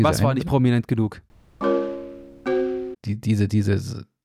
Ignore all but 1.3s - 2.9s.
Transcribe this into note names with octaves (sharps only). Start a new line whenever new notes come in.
G#3 C#4 F4 A#4 C#5
C4 F#4 C5